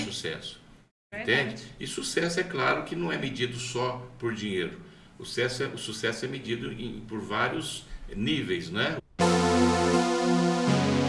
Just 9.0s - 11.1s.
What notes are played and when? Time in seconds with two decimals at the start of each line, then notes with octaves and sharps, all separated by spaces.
9.19 F2 F3 B3 F4 A4
9.93 F3 B3 F4
10.67 F#2 C#3 G#3 B3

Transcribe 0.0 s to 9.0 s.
sucesso. Verdade. Entende? E sucesso, é claro, que não é medido só por dinheiro. O sucesso é, o sucesso é medido em, por vários níveis, né?